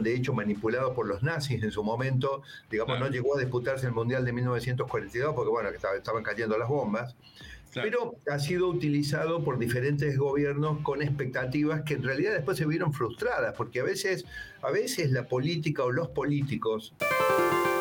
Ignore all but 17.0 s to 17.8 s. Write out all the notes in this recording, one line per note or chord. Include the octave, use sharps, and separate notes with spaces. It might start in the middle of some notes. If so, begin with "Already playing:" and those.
D5
C5
A4
G4
F4
F4
G4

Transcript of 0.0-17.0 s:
de hecho manipulados por los nazis en su momento, digamos, no llegó a disputarse el Mundial de 1942 porque, bueno, estaban cayendo las bombas, pero ha sido utilizado por diferentes gobiernos con expectativas que en realidad después se vieron frustradas, porque a veces, a veces la política o los políticos